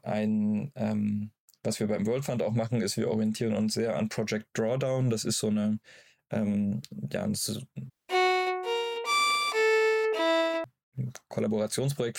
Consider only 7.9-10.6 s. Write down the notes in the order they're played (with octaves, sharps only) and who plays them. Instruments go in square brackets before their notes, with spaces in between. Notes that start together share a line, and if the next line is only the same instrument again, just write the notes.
[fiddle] F#4
A#4
D6
A4
E4